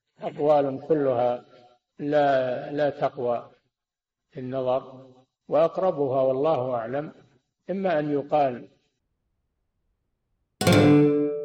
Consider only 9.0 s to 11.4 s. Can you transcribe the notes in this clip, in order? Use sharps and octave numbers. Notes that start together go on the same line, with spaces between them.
F#4
F3
D3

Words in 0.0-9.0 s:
أقوال كلها لا لا تقوى في النظر وأقربها والله أعلم إما أن يقال